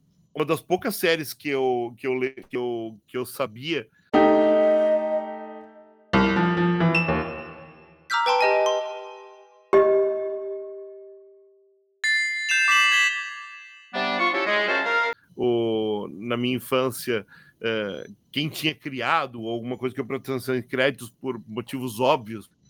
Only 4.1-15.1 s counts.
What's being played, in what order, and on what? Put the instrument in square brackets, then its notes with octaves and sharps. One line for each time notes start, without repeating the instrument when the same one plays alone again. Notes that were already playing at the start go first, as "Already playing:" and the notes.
[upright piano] A3 D#4 G4 [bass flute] D#5
[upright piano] C2
F3
F3
E3
E7
D#2
[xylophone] A#5 D6 E6 F6 G6 B6
B4 G5 A5 C6 D7
G4 D#5 G#5
C6
[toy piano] G4 D#5
[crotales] A6 C7
G6 C7 E7 F7
D6 B6 C7 E7 F#7
G#6 B6 G7
[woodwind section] C3 G3 B3 D4
F4 C#6
C#4 E4 G4 A4
G#3
F#2 C#4 F#4 C5 F5 A5
A#4 F5